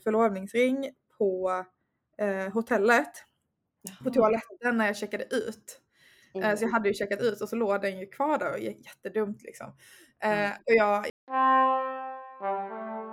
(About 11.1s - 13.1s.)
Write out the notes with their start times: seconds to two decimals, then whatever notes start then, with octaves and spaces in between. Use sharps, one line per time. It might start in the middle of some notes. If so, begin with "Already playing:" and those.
11.30 C4
12.42 G3
12.70 A3